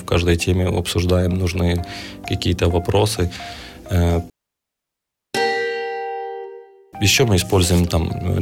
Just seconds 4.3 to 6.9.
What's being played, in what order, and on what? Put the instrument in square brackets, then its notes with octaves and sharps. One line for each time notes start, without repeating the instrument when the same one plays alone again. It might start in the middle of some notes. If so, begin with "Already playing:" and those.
[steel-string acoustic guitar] G4 A#4